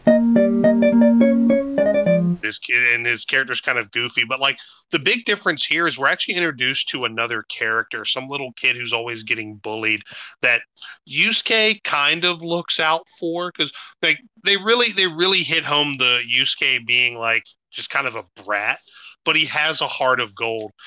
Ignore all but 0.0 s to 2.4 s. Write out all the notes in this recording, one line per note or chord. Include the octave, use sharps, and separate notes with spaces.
A#3 D#5
G3 D5
A#3 D#5
D5
A#3
D5
C#4 C#5
C#4 C#5
G#3 D5
D#5
D5
F3 D5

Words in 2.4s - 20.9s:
His kid and his character's kind of goofy. But like the big difference here is we're actually introduced to another character, some little kid who's always getting bullied. That Yusuke kind of looks out for because like they really they really hit home the Yusuke being like just kind of a brat. But he has a heart of gold.